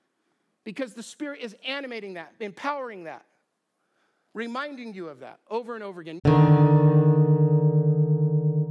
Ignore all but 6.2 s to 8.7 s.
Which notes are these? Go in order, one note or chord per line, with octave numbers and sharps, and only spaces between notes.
D3 D#3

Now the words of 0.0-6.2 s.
Because the Spirit is animating that, empowering that, reminding you of that over and over again.